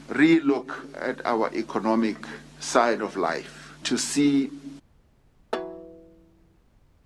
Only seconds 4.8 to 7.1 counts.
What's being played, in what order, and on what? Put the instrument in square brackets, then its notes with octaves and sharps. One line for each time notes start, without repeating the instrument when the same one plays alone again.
[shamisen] E3 F#3 B4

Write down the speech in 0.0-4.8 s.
relook at our economic side of life to see